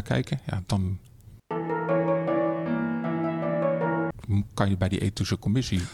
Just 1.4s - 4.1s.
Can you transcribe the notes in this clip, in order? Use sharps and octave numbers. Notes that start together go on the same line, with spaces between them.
E3 A4
A#4
E3 C#5
C#5
E3 D5
A#3
E3 E5
E5
E3 D5
C#5
E3 A#4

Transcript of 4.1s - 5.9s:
kan je bij die ethische commissie.